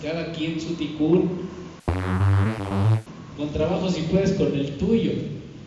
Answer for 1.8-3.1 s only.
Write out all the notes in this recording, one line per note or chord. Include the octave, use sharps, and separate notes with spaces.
E2
F#2
G2
A2
G2
G2
A2